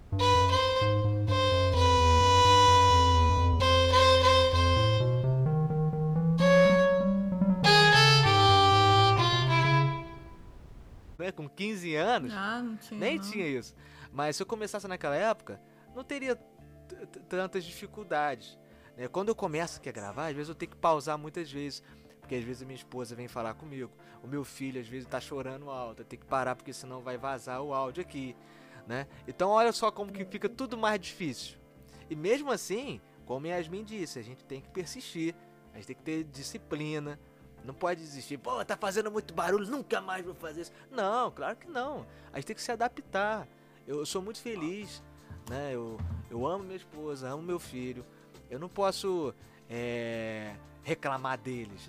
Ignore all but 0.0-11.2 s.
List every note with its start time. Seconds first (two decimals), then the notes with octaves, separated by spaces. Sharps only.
0.12 G2
0.20 B4
0.35 F#2
0.51 C5
0.82 G#2
1.04 G#2
1.28 G2 C5
1.52 F#2
1.74 F2 B4
1.98 E2
2.21 F#2
2.45 G2
2.68 F#2
2.90 F2
3.13 E2
3.29 F#2
3.38 F2
3.53 E2
3.60 F2 C5
3.91 C5
4.23 C5
4.53 F2 C5
4.76 A2
5.00 B2
5.24 C3
5.46 D#3
5.70 D#3
5.93 D#3
6.16 E3
6.39 F3 C#5
6.65 G3
6.70 F#3
7.01 G3
7.32 F#3
7.41 G3
7.49 F#3
7.63 D#3 G#4
7.94 C#3 A4
8.25 G#2 G4
8.49 G2
8.72 G#2
8.95 A2
9.18 B2 F4
9.33 B2
9.42 C3
9.48 E4
9.64 C#3